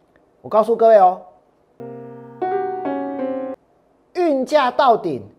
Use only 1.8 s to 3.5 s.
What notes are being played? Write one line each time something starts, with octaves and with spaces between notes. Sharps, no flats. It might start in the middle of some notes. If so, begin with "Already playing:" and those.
Already playing: C3 A#3
F#4
G4
C#4
C4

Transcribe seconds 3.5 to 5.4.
运价到顶，